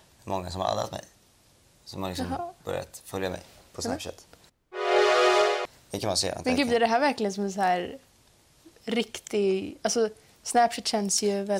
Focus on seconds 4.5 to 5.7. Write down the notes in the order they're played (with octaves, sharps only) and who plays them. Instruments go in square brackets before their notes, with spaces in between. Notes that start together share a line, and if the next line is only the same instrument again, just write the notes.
[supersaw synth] F#4 G#4 B4 D5 D#5 F5